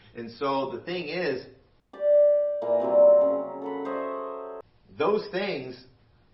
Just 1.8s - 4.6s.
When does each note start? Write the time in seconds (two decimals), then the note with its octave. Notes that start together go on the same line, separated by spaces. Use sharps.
1.93 G4 D5
2.62 A#2 E3 A#3
2.80 C3 F#3 G3 C4
3.21 C#3
3.62 A4 F#5 B5
3.85 C5 C#5 D#5 E5